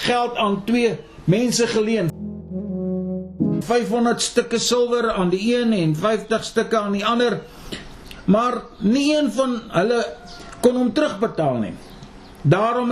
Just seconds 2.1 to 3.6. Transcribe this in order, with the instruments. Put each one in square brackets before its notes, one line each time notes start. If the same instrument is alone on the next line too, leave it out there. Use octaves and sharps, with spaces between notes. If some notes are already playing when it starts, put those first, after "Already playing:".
Already playing: [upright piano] E1
[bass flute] G#3
F#3
G#3
F#3
[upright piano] C#3 E3 [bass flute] G#3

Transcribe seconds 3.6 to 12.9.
500 stukke silwer aan die een en 50 stukke aan die ander. Maar nie een van hulle kon hom terugbetaal nie. Daarom